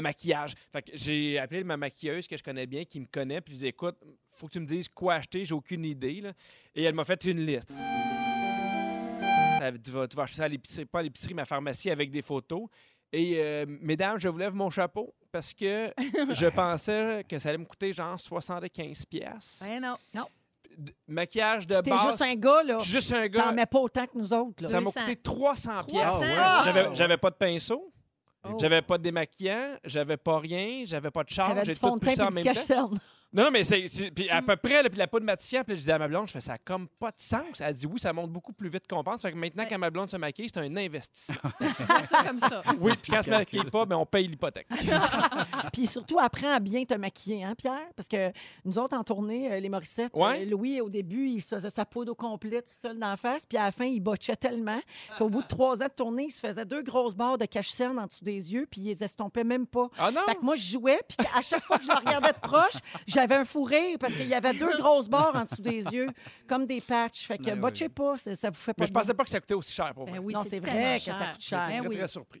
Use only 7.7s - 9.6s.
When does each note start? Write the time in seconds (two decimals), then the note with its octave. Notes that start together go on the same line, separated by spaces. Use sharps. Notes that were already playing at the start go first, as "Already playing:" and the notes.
Already playing: C#3
7.78 A#3 G5
7.94 B2
8.10 G4
8.25 A#3
8.42 G3
8.58 G3
8.73 E4
8.89 A#3
9.05 A#3
9.20 G3 G5
9.36 D#3